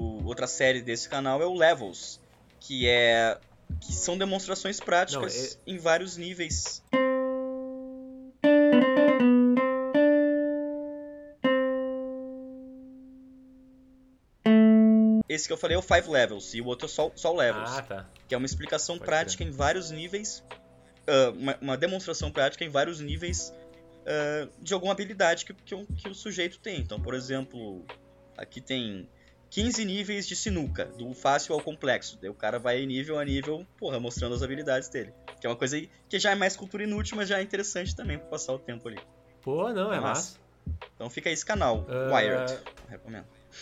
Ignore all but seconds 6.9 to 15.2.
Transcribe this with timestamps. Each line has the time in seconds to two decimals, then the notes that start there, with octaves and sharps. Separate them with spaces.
6.93 C4
8.44 D4
8.73 B3
8.81 C4
8.97 D4
9.08 C4
9.20 B3
9.57 C4
9.94 D4
11.44 C4
14.46 A3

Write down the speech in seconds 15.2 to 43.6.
Esse que eu falei é o Five Levels e o outro é só, só o Levels, Ah, tá. que é uma explicação Pode prática em vários níveis, ah, uma, uma demonstração prática em vários níveis ah, de alguma habilidade que, que, que o sujeito tem. Então, por exemplo, aqui tem 15 níveis de sinuca, do fácil ao complexo. Daí o cara vai nível a nível, porra, mostrando as habilidades dele. Que é uma coisa que já é mais cultura inútil, mas já é interessante também pra passar o tempo ali. Pô, não, é É massa. massa. Então fica aí esse canal, Ah, Wired. Recomendo.